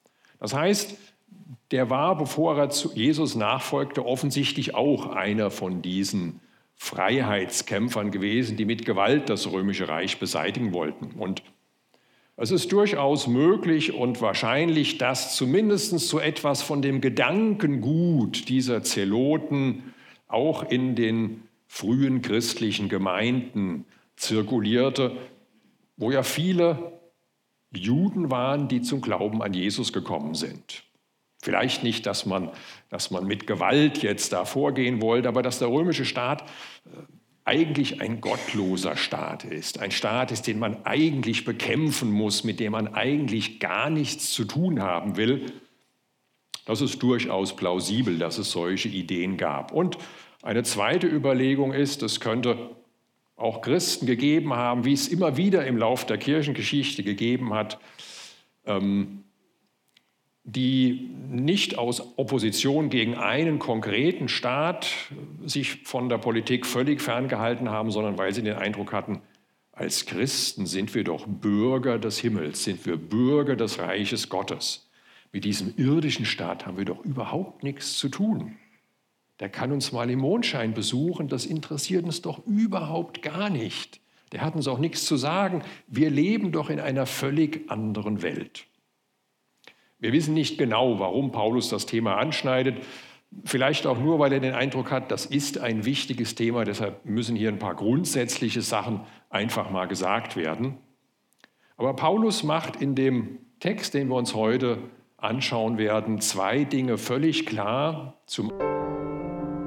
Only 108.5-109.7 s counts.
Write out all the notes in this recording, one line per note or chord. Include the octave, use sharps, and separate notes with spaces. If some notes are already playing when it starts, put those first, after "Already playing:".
Already playing: G3
D3 A4 C5
D#2
D#2
F3
D3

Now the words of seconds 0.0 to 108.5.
Das heißt, der war, bevor er zu Jesus nachfolgte, offensichtlich auch einer von diesen Freiheitskämpfern gewesen, die mit Gewalt das römische Reich beseitigen wollten. Und es ist durchaus möglich und wahrscheinlich, dass zumindest so etwas von dem Gedankengut dieser Zeloten auch in den frühen christlichen Gemeinden zirkulierte, wo ja viele Juden waren, die zum Glauben an Jesus gekommen sind. Vielleicht nicht, dass man, dass man mit Gewalt jetzt da vorgehen wollte, aber dass der römische Staat äh, eigentlich ein gottloser Staat ist. Ein Staat ist, den man eigentlich bekämpfen muss, mit dem man eigentlich gar nichts zu tun haben will. Das ist durchaus plausibel, dass es solche Ideen gab. Und eine zweite Überlegung ist, es könnte auch Christen gegeben haben, wie es immer wieder im Lauf der Kirchengeschichte gegeben hat, ähm, die nicht aus Opposition gegen einen konkreten Staat sich von der Politik völlig ferngehalten haben, sondern weil sie den Eindruck hatten, als Christen sind wir doch Bürger des Himmels, sind wir Bürger des Reiches Gottes. Mit diesem irdischen Staat haben wir doch überhaupt nichts zu tun. Der kann uns mal im Mondschein besuchen, das interessiert uns doch überhaupt gar nicht. Der hat uns auch nichts zu sagen. Wir leben doch in einer völlig anderen Welt. Wir wissen nicht genau, warum Paulus das Thema anschneidet. Vielleicht auch nur, weil er den Eindruck hat, das ist ein wichtiges Thema. Deshalb müssen hier ein paar grundsätzliche Sachen einfach mal gesagt werden. Aber Paulus macht in dem Text, den wir uns heute anschauen werden, zwei Dinge völlig klar. Zum